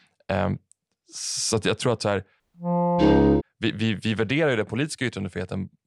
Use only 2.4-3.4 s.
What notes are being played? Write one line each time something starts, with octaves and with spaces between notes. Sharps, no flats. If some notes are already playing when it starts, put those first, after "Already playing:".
F3
C#2 D#4